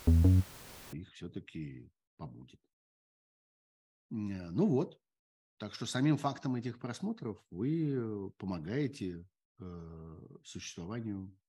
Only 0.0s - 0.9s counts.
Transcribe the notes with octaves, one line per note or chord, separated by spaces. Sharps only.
E2
F#2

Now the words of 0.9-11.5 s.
их все-таки побудет. Э, ну вот. Так что самим фактом этих просмотров вы помогаете э, существованию